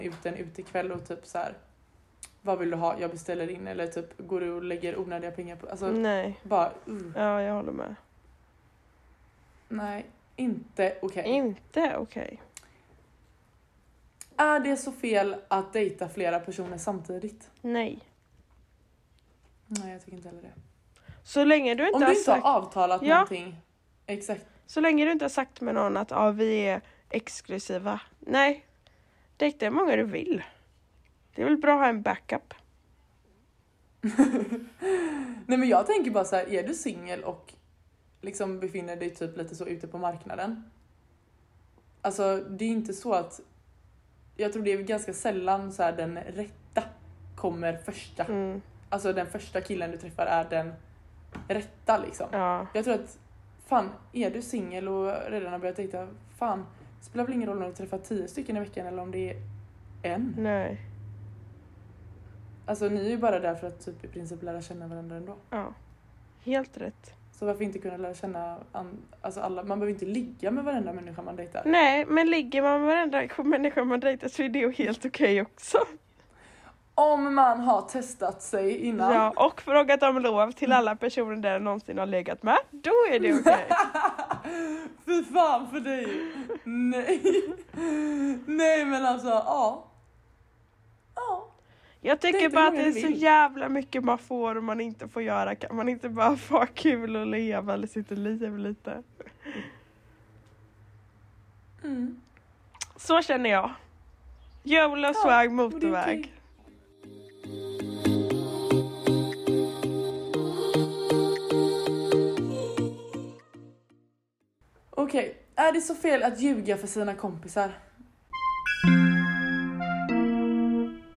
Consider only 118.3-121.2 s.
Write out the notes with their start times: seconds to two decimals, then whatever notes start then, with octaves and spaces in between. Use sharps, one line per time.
118.33 C6
118.66 F#6 G#6 D7 E7
118.84 F3 C4
119.80 F5
120.09 A#3 E4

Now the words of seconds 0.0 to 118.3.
är ute en utekväll och typ så här. Vad vill du ha? Jag beställer in eller typ går du och lägger onödiga pengar på, alltså Nej. bara uh, Ja, jag håller med. nej, inte okej. Inte okej. Är det så fel att dejta flera personer samtidigt? Nej. Nej jag tycker inte heller det. Så länge du inte Om du har inte sagt... har avtalat Ja. någonting. Exakt. Så länge du inte har sagt med någon att ja, vi är exklusiva. Nej. Dejta hur många du vill. Det är väl bra att ha en backup. Nej men jag tänker bara så här, är du singel och liksom befinner dig typ lite så ute på marknaden. Alltså det är inte så att jag tror det är ganska sällan så här den rätta kommer första. Mm. Alltså den första killen du träffar är den rätta liksom. Ja. Jag tror att fan, är du singel och redan har börjat dejta, fan, det spelar väl ingen roll om du träffar tio stycken i veckan eller om det är en. Nej. Alltså ni är ju bara där för att typ i princip lära känna varandra ändå. Ja. Helt rätt. Så varför inte kunna lära känna alltså alla, man behöver inte ligga med varenda människa man dejtar. Nej, men ligger man med varenda människa man dejtar så är det helt okej också. Om man har testat sig innan. Ja, och frågat om lov till alla personer där någonsin har legat med. Då är det okej. Fy fan för dig! Nej. Nej men alltså, ja. Ja. Jag tycker bara att det är så jävla mycket man får och man inte får göra. Kan man inte bara få ha kul och leva eller sitta liv lite? Mm. Så känner jag. YOLO, swag, är motorväg. okej. Okej, är det så fel att ljuga för sina kompisar?